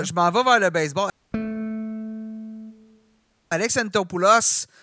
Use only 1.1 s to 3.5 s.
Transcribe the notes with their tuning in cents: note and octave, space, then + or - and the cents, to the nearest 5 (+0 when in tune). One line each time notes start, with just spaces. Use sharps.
A3 -5